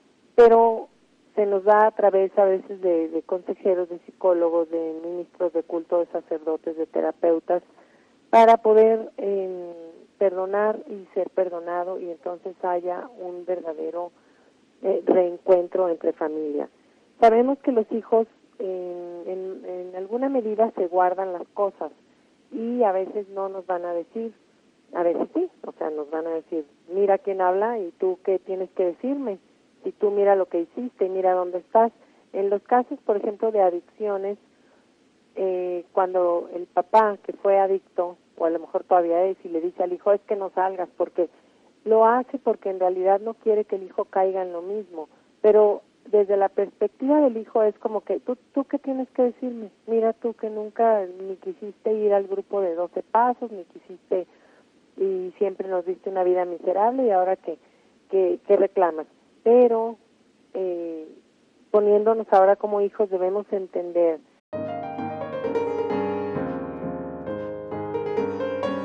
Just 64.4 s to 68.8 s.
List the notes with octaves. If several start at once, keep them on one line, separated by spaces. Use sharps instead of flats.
G#2 D#3 A#3 C#4 D#5
F5
G5
G#2 D#3 A#3 C#4 G5
D#5
C#5
C5
G2 G3 C#4 A#4
A#4
G#4
A#4
G2 G3 C#4 G#4
D#2 C#3 F3 G#3 C4
D#2 C#3 F3 G#3 C4
G#2 D#3 G#3 C5
G#2 D#3 G#3 G#4
A#4
G#4
G2 G3 C#4 A#4
C5
C#5
G3 C#4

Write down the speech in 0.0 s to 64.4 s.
pero se nos da a través a veces de, consejeros, de psicólogos, de ministros de culto, de sacerdotes, de terapeutas, para poder eh, perdonar y ser perdonado y entonces haya un verdadero eh, reencuentro entre familias. Sabemos que los hijos en, en alguna medida se guardan las cosas y a veces no nos van a decir, a veces sí, o sea, nos van a decir, mira quién habla y tú qué tienes que decirme, si tú mira lo que hiciste, mira dónde estás. En los casos, por ejemplo, de adicciones, eh, cuando el papá que fue adicto, o a lo mejor todavía es, y le dice al hijo, es que no salgas, porque lo hace porque en realidad no quiere que el hijo caiga en lo mismo, pero desde la perspectiva del hijo es como que tú, tú qué tienes que decirme, mira tú que nunca ni quisiste ir al grupo de 12 pasos, ni quisiste y siempre nos diste una vida miserable y ahora que, que, que reclamas. Pero eh, poniéndonos ahora como hijos debemos entender